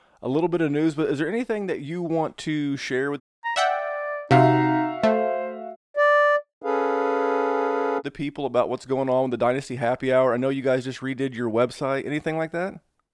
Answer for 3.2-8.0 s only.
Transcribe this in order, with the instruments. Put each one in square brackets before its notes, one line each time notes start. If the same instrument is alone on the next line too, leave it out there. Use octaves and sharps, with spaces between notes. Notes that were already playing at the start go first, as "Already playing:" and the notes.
[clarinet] A#5
[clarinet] D5 [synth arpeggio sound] E5 F#5 G5
[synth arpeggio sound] C3 [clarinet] D#4 [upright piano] F#4 E5 F5
[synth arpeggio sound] A3 [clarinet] C5
[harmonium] D5
C#4 G#4 A4 B4 F5